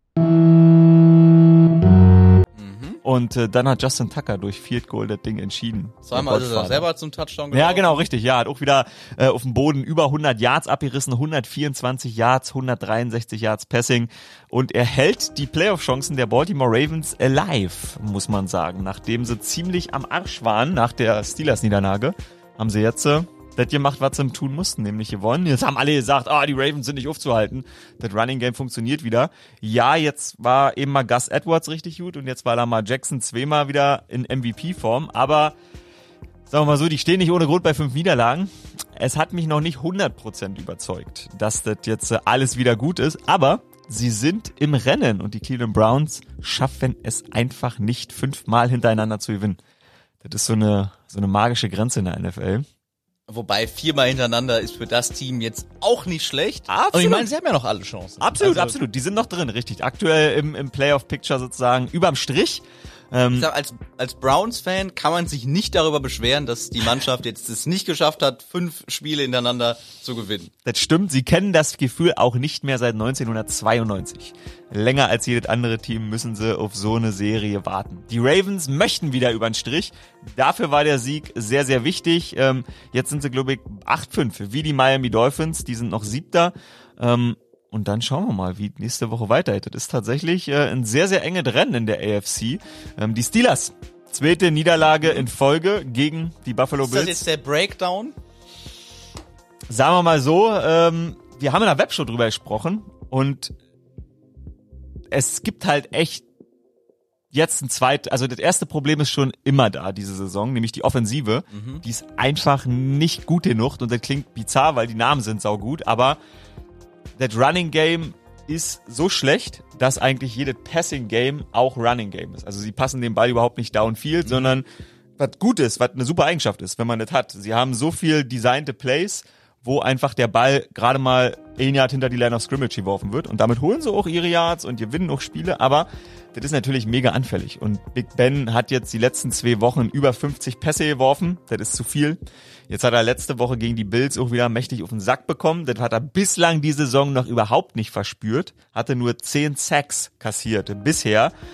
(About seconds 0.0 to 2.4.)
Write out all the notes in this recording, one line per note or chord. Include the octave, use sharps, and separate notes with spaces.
E3
F#2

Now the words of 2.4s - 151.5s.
Mhm. Und äh, dann hat Justin Tucker durch Field Goal das Ding entschieden. Zweimal also er selber zum Touchdown gelaufen. Ja, genau, richtig. Ja, hat auch wieder äh, auf dem Boden über 100 Yards abgerissen, 124 Yards, 163 Yards Passing. Und er hält die Playoff-Chancen der Baltimore Ravens alive, muss man sagen. Nachdem sie ziemlich am Arsch waren nach der Steelers-Niederlage, haben sie jetzt äh, das gemacht, was sie tun mussten, nämlich gewonnen. Jetzt haben alle gesagt, ah, die Ravens sind nicht aufzuhalten. Das Running Game funktioniert wieder. Ja, jetzt war eben mal Gus Edwards richtig gut und jetzt war da mal Jackson zweimal wieder in MVP-Form. Aber sagen wir mal so, die stehen nicht ohne Grund bei fünf Niederlagen. Es hat mich noch nicht 100% überzeugt, dass das jetzt alles wieder gut ist. Aber sie sind im Rennen und die Cleveland Browns schaffen es einfach nicht fünfmal hintereinander zu gewinnen. Das ist so eine, so eine magische Grenze in der NFL. Wobei viermal hintereinander ist für das Team jetzt auch nicht schlecht. Absolut. Und ich meine, sie haben ja noch alle Chancen. Absolut, also, absolut. Die sind noch drin, richtig. Aktuell im, im Playoff-Picture sozusagen überm Strich. Ähm, sag, als, als Browns-Fan kann man sich nicht darüber beschweren, dass die Mannschaft jetzt es nicht geschafft hat, fünf Spiele hintereinander zu gewinnen. Das stimmt. Sie kennen das Gefühl auch nicht mehr seit 1992. Länger als jedes andere Team müssen sie auf so eine Serie warten. Die Ravens möchten wieder über den Strich. Dafür war der Sieg sehr, sehr wichtig. Ähm, jetzt sind sie, glaube ich, 8-5, wie die Miami Dolphins. Die sind noch siebter. Ähm, und dann schauen wir mal, wie nächste Woche weitergeht. Das ist tatsächlich äh, ein sehr, sehr enges Rennen in der AFC. Ähm, die Steelers, zweite Niederlage in Folge gegen die Buffalo Bills. Ist das jetzt der Breakdown? Sagen wir mal so, ähm, wir haben in der Webshow drüber gesprochen und es gibt halt echt jetzt ein zweit, also das erste Problem ist schon immer da, diese Saison, nämlich die Offensive. Mhm. Die ist einfach nicht gut genug und das klingt bizarr, weil die Namen sind saugut, aber das Running Game ist so schlecht, dass eigentlich jedes Passing Game auch Running Game ist. Also sie passen den Ball überhaupt nicht downfield, mhm. sondern was gut ist, was eine super Eigenschaft ist, wenn man das hat. Sie haben so viel designte Plays, wo einfach der Ball gerade mal ein Yard hinter die Line of Scrimmage geworfen wird und damit holen sie auch ihre Yards und gewinnen auch Spiele, aber das ist natürlich mega anfällig und Big Ben hat jetzt die letzten zwei Wochen über 50 Pässe geworfen, das ist zu viel. Jetzt hat er letzte Woche gegen die Bills auch wieder mächtig auf den Sack bekommen. Das hat er bislang die Saison noch überhaupt nicht verspürt. Hatte nur 10 Sacks kassiert bisher.